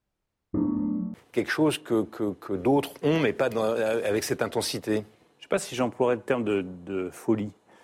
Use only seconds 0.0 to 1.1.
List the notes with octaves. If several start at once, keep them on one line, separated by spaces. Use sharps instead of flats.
F#3 A3 B3 D4